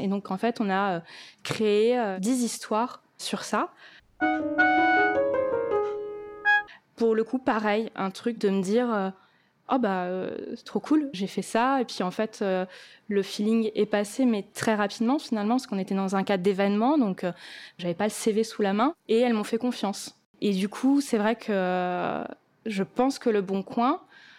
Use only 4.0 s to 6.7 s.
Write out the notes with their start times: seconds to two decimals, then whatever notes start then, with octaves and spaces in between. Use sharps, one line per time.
4.21 D#4 F#5
4.40 D4
4.58 D#4 F#5
4.77 E4
4.96 G#4
5.15 C#5
5.34 C5
5.52 A#4
5.71 G#4
6.45 G#5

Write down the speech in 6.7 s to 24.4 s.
pour le coup, pareil, un truc de me dire, euh, oh bah euh, c'est trop cool, j'ai fait ça, et puis en fait euh, le feeling est passé, mais très rapidement finalement, parce qu'on était dans un cadre d'événement, donc j'avais pas le CV sous la main, et elles m'ont fait confiance. Et du coup, c'est vrai que je pense que le Bon Coin,